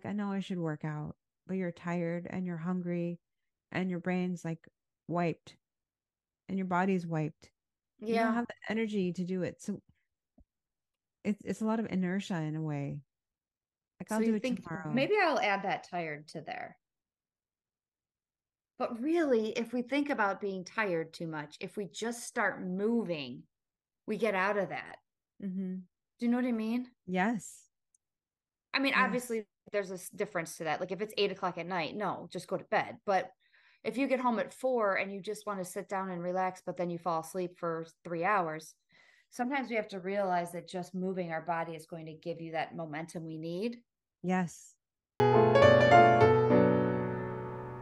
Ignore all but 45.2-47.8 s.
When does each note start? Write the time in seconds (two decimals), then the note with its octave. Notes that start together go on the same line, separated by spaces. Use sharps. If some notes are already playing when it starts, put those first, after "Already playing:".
Already playing: B2 G#4
45.33 A3 F4 A4
45.55 C#5
45.62 B2 D5
45.81 D5
45.91 A3 F4 A4 F5
46.21 B2 A4
46.50 F#3 B3 D4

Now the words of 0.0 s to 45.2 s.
I know I should work out, but you're tired and you're hungry and your brain's like wiped and your body's wiped. Yeah. You don't have the energy to do it. So it's it's a lot of inertia in a way. Like I'll do it think, tomorrow. Maybe I'll add that tired to there. But really, if we think about being tired too much, if we just start moving, we get out of that. Mm-hmm. Do you know what I mean? Yes. I mean, yes. obviously, there's a difference to that. Like if it's eight o'clock at night, no, just go to bed. But if you get home at four and you just want to sit down and relax, but then you fall asleep for three hours, sometimes we have to realize that just moving our body is going to give you that momentum we need. Yes.